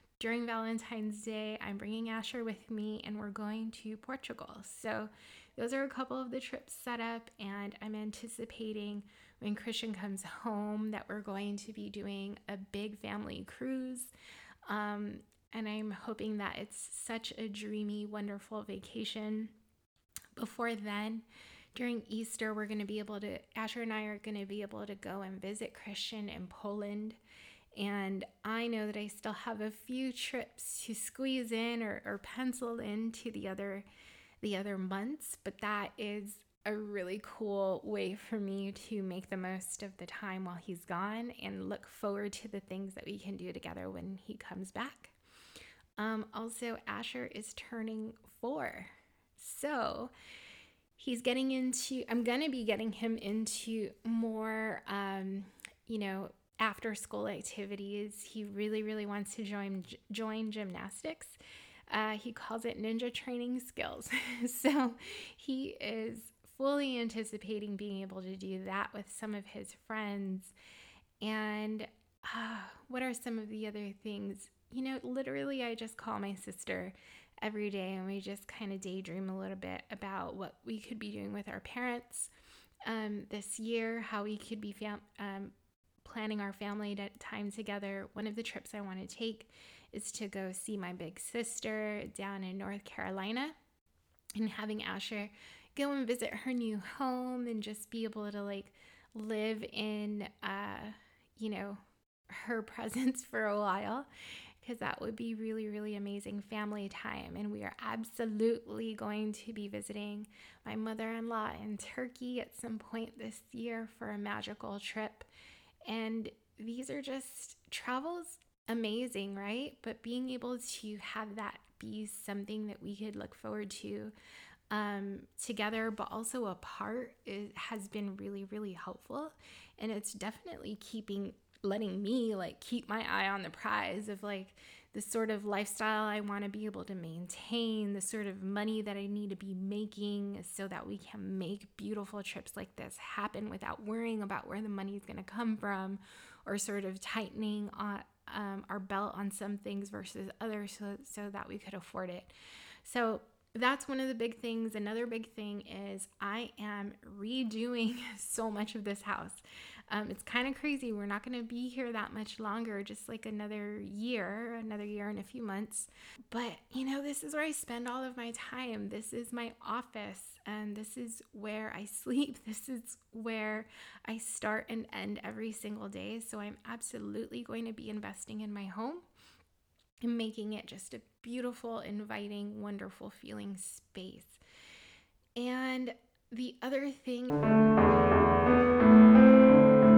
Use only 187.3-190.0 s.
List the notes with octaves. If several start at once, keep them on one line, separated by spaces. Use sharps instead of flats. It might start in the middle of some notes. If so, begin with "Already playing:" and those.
Already playing: D3
A3
E2
E2
B3
A2
C4
D3
A2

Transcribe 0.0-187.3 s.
during Valentine's Day, I'm bringing Asher with me and we're going to Portugal. So, those are a couple of the trips set up, and I'm anticipating when Christian comes home that we're going to be doing a big family cruise. Um, and I'm hoping that it's such a dreamy, wonderful vacation. Before then, during Easter, we're going to be able to, Asher and I are going to be able to go and visit Christian in Poland and I know that I still have a few trips to squeeze in or, or pencil into the other the other months, but that is a really cool way for me to make the most of the time while he's gone and look forward to the things that we can do together when he comes back. Um, also, Asher is turning four. So he's getting into, I'm going to be getting him into more, um, you know, after school activities. He really, really wants to join join gymnastics. Uh, he calls it ninja training skills. so he is fully anticipating being able to do that with some of his friends. And uh, what are some of the other things? You know, literally, I just call my sister every day and we just kind of daydream a little bit about what we could be doing with our parents um, this year, how we could be fam- um, planning our family time together, one of the trips I want to take is to go see my big sister down in North Carolina and having Asher go and visit her new home and just be able to like live in uh you know her presence for a while because that would be really really amazing family time. And we are absolutely going to be visiting my mother-in-law in Turkey at some point this year for a magical trip and these are just travels amazing, right? But being able to have that be something that we could look forward to um, together, but also apart, has been really, really helpful. And it's definitely keeping letting me like keep my eye on the prize of like the sort of lifestyle I want to be able to maintain, the sort of money that I need to be making so that we can make beautiful trips like this happen without worrying about where the money is going to come from or sort of tightening on, um, our belt on some things versus others so, so that we could afford it. So that's one of the big things. Another big thing is I am redoing so much of this house. Um, it's kind of crazy. We're not going to be here that much longer, just like another year, another year and a few months. But, you know, this is where I spend all of my time. This is my office, and this is where I sleep. This is where I start and end every single day. So I'm absolutely going to be investing in my home and making it just a beautiful, inviting, wonderful feeling space. And the other thing